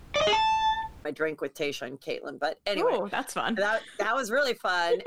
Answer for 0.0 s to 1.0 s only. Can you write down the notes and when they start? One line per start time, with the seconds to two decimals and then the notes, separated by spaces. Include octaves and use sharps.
0.16 D5
0.21 D#5
0.27 G#4
0.33 A5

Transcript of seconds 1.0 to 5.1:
I drank with Tayshia and Kaitlyn, but anyway, Ooh, that's fun. That, that was really fun.